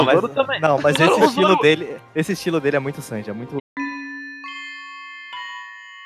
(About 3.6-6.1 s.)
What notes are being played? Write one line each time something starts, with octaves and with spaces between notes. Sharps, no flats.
C#4 A6 D#7
C#6 C7 G7
B5 A#6 F#7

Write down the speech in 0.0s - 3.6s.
Não, mas, Zoro também. não, mas Zoro- esse estilo Zoro- dele. Esse estilo dele é muito Sanji, é muito.